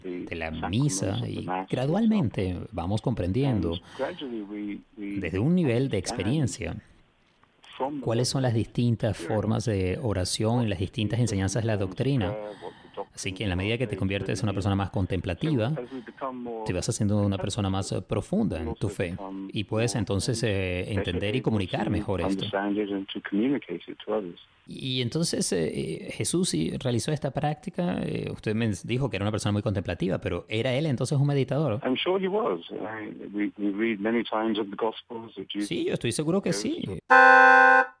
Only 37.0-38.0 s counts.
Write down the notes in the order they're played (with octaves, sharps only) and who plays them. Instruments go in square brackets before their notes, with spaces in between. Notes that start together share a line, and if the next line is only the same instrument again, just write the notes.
[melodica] C4 B4 C5 A5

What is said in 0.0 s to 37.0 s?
de la misa y gradualmente vamos comprendiendo desde un nivel de experiencia cuáles son las distintas formas de oración y las distintas enseñanzas de la doctrina Así que en la medida que te conviertes en una persona más contemplativa, te vas haciendo una persona más eh, profunda en tu fe y puedes entonces eh, entender y comunicar mejor esto. Y entonces eh, Jesús realizó esta práctica. usted me dijo que era una persona muy contemplativa, pero ¿era él entonces un meditador? Sí, yo estoy seguro que sí.